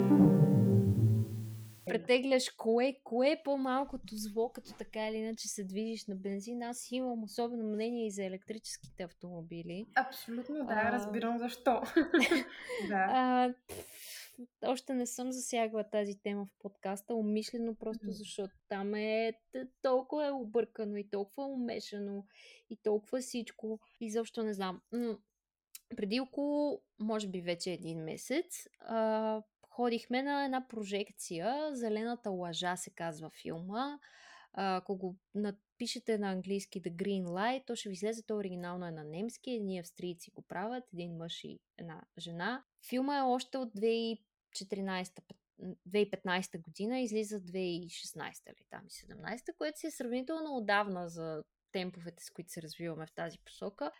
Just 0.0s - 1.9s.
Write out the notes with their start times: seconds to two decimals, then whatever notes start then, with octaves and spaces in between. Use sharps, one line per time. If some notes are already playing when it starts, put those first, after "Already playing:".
Already playing: C3 G3 A#3
0.10 D4
0.19 F#3
0.25 D#3
0.40 D3
0.56 A#2
0.71 A2
0.86 G2
0.97 A#2
1.01 A2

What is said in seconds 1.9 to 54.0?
претегляш кое, кое е по-малкото зло, като така или иначе се движиш на бензин. Аз имам особено мнение и за електрическите автомобили. Абсолютно, да, а... разбирам защо. да. А, още не съм засягала тази тема в подкаста, умишлено просто защото там е толкова е объркано и толкова умешано и толкова всичко. И защо не знам. Преди около, може би вече един месец, а, ходихме на една прожекция. Зелената лъжа се казва филма. А, ако го напишете на английски The Green Light, то ще ви излезе. То оригинално е на немски. Едни австрийци го правят, един мъж и една жена. Филма е още от 2014 2015 година, излиза 2016 или там и 17, което си е сравнително отдавна за темповете, с които се развиваме в тази посока.